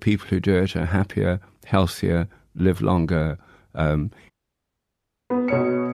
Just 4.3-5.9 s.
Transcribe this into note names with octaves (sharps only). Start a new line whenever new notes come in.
B3
B2 C#5 C#7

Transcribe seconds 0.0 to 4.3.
People who do it are happier, healthier, live longer. Um,